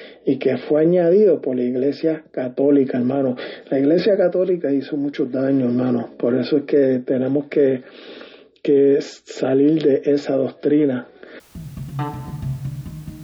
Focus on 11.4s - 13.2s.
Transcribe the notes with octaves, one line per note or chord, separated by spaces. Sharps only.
E3
A#2
C3
C#3
D3
C3
D3
C3
D3
D#3
D#3